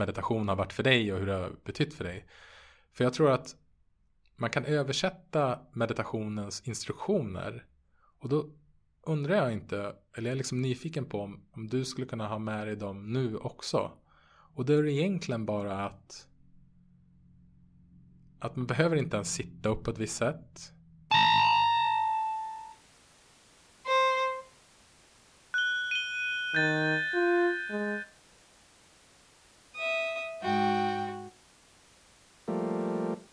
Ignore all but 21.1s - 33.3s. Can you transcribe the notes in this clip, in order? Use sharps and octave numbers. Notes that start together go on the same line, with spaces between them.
A5 A#5
C5
F#6 G7
D#7 G7
D#3 G6 A6
F4
G#3
E5 D#6
G#2 F#4 G5
F3 G3 A3 A#3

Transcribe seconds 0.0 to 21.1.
meditation har varit för dig och hur det har betytt för dig. För jag tror att man kan översätta meditationens instruktioner. Och då undrar jag inte, eller jag är liksom nyfiken på om, om du skulle kunna ha med dig dem nu också. Och då är det egentligen bara att att man behöver inte ens sitta upp på ett visst sätt.